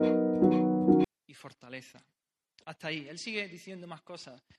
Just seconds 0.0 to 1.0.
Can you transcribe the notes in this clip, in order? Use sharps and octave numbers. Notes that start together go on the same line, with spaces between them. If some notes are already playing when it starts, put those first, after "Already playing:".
Already playing: F#3 B3 D#4 A#4 D#5
D#3 F#3 B3
D#3 F#3 C#4 F#4 A#4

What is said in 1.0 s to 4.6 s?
y fortaleza. Hasta ahí. Él sigue diciendo más cosas,